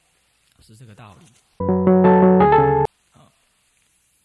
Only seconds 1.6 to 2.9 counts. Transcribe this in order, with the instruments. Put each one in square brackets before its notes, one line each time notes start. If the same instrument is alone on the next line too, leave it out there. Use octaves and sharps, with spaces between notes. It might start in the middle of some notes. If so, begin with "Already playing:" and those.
Already playing: [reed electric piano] F#2 B4 B5
F#3
F#3
F#3 A4 A5
F#3
D2 G#4 G#5
A4 A5
C#3